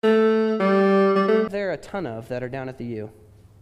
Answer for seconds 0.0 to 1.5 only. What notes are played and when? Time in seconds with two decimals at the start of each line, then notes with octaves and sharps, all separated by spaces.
0.04 A3
0.60 G3
1.16 G3
1.28 A3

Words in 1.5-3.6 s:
there a ton of that are down at the U?